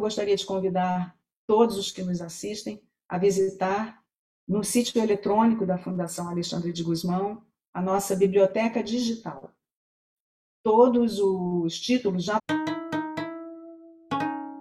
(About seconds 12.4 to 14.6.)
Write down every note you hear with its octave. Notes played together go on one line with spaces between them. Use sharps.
D#4
E4
D#4
E4
C#4
D#4